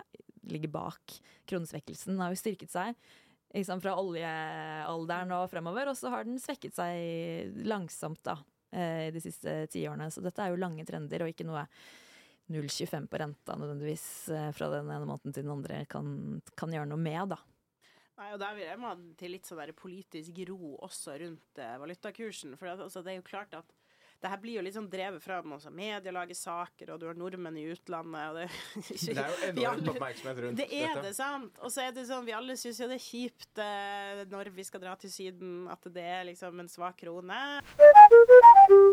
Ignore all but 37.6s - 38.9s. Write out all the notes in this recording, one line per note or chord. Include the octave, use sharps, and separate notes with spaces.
D5
G#5
A#4
B4
A#5
G5
G4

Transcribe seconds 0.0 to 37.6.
ligger bak. Kronesvekkelsen har jo styrket seg sant, fra oljealderen og fremover, og så har den svekket seg langsomt da, eh, de siste tiårene. Så dette er jo lange trender, og ikke noe 0,25 på renta nødvendigvis eh, fra den ene måneden til den andre kan, kan gjøre noe med, da. Nei, og der vil jeg må til litt sånn politisk ro også rundt eh, valutakursen. For det, altså, det er jo klart at det her blir jo litt sånn drevet fram. Også. Media lager saker, og du har nordmenn i utlandet. Og det, Det er jo enormt oppmerksomhet rundt dette. det er dette. det, sant? Og så er det sånn, vi alle syns jo det er kjipt eh, når vi skal dra til Syden, at det er liksom en svak krone.